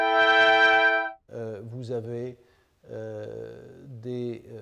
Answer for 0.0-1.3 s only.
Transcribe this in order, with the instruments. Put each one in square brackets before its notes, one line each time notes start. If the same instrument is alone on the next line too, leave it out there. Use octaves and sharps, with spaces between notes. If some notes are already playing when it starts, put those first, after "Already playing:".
Already playing: [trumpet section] E4 A4 E5 G5